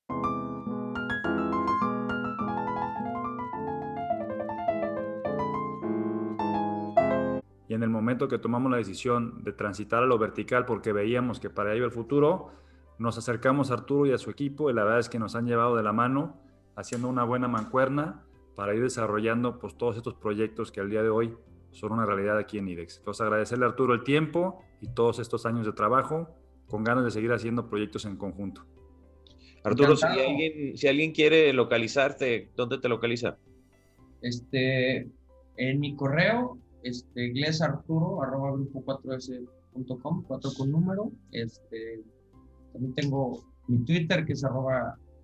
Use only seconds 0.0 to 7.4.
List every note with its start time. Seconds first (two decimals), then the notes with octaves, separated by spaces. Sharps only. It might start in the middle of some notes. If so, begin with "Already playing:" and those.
0.09 E2 C3 G#3 C6
0.24 D6
0.66 B2 G#3
0.95 F6
1.10 G#6
1.24 F2 E3 G#3 F6
1.38 E6
1.52 C6
1.67 C6
1.81 B2 G#3 D6
2.09 F6
2.24 E6
2.39 E2 B2 G#3 D6
2.48 G#5
2.57 A5
2.67 B5
2.76 G#5
2.82 A5
2.96 B2 A3 G#5
3.05 F5
3.15 C6
3.24 D6
3.39 B5
3.53 F2 D3 A3 A5
3.67 G#5
3.82 G#5
3.97 F5
4.10 A2 G#3 E5
4.20 D5
4.30 C5
4.40 D5
4.49 A5
4.58 F5
4.67 A2 E3 G#3 E5
4.82 D5
4.97 C5
5.25 F2 D3 G#3 D5
5.39 B5
5.54 C6
5.82 A2 F3 G#3
6.39 G#2 E3 G#3 A5
6.54 G#5
6.96 F2 C3 G#3 E5
7.11 C5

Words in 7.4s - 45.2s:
y en el momento que tomamos la decisión de transitar a lo vertical porque veíamos que para ello el futuro, nos acercamos a Arturo y a su equipo y la verdad es que nos han llevado de la mano haciendo una buena mancuerna para ir desarrollando pues, todos estos proyectos que al día de hoy son una realidad aquí en IDEX. Entonces agradecerle a Arturo el tiempo y todos estos años de trabajo con ganas de seguir haciendo proyectos en conjunto. Arturo, si alguien, si alguien quiere localizarte, ¿dónde te localiza? Este, en mi correo, este, glesarturo, arroba grupo 4s.com, 4 con número. Este, también tengo mi Twitter, que es arroba